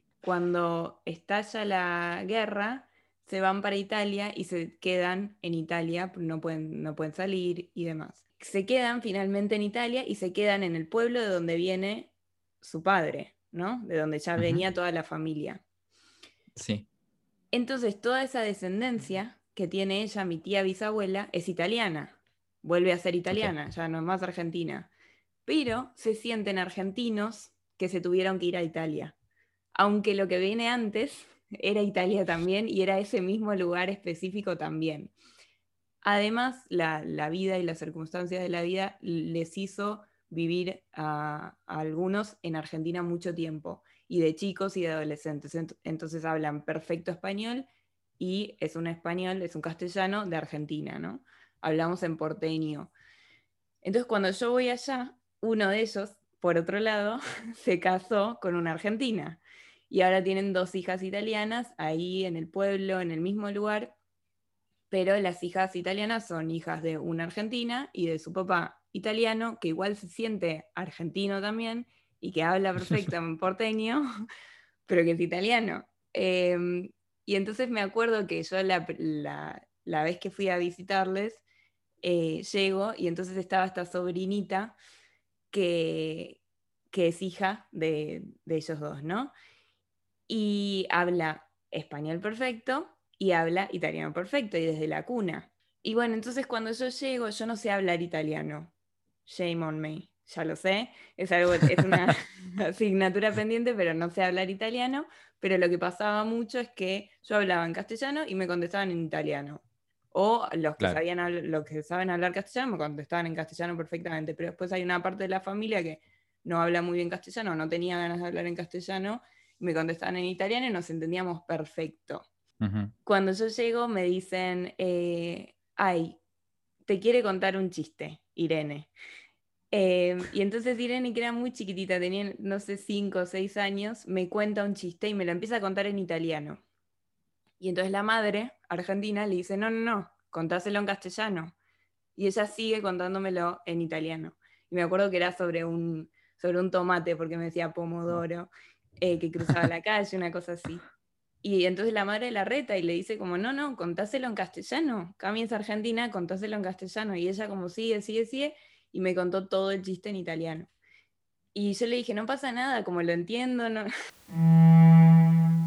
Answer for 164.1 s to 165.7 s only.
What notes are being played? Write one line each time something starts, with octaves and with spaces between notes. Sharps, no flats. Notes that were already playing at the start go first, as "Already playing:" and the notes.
E3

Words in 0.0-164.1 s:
cuando estalla la guerra, se van para Italia y se quedan en Italia, no pueden, no pueden salir y demás. Se quedan finalmente en Italia y se quedan en el pueblo de donde viene su padre, ¿no? De donde ya venía toda la familia. Sí. Entonces, toda esa descendencia que tiene ella, mi tía bisabuela, es italiana. Vuelve a ser italiana, ya no es más argentina. Pero se sienten argentinos que se tuvieron que ir a Italia aunque lo que viene antes era Italia también y era ese mismo lugar específico también. Además, la, vida y las circunstancias de la vida les hizo vivir a, algunos en Argentina mucho tiempo, y de chicos y de adolescentes. Entonces hablan perfecto español y es un español, es un castellano de Argentina, ¿no? Hablamos en porteño. Entonces, cuando yo voy allá, uno de ellos, por otro lado, se casó con una argentina y ahora tienen dos hijas italianas ahí en el pueblo, en el mismo lugar. pero las hijas italianas son hijas de una argentina y de su papá italiano, que igual se siente argentino también y que habla perfecto en porteño, pero que es italiano. Em, y entonces me acuerdo que yo la, la, vez que fui a visitarles, eh, llego y entonces estaba esta sobrinita que, que es hija de, de ellos dos, ¿no? Y habla español perfecto y habla italiano perfecto y desde la cuna. Y bueno, entonces cuando yo llego, yo no sé hablar italiano. Shame on me, ya lo sé. Es, algo, es una asignatura pendiente, pero no sé hablar italiano. Pero lo que pasaba mucho es que yo hablaba en castellano y me contestaban en italiano. O los que, sabían, los que saben hablar castellano me contestaban en castellano perfectamente. Pero después hay una parte de la familia que no habla muy bien castellano, no tenía ganas de hablar en castellano, me contestaban en italiano y nos entendíamos perfecto. Cuando yo llego me dicen, eh, ay, te quiere contar un chiste, Irene. Em, y entonces Irene, que era muy chiquitita, tenía, no sé, cinco o seis años, me cuenta un chiste y me lo empieza a contar en italiano. Y entonces la madre, argentina, le dice, no, no, no, contáselo en castellano. Y ella sigue contándomelo en italiano. Y me acuerdo que era sobre un, sobre un tomate, porque me decía pomodoro, eh, que cruzaba la calle, una cosa así. Y entonces la madre la reta y le dice como, no, no, contáselo en castellano. Cami es argentina, contáselo en castellano. Y ella como sigue, sigue, sigue, y me contó todo el chiste en italiano. Y yo le dije, no pasa nada, como lo entiendo, no,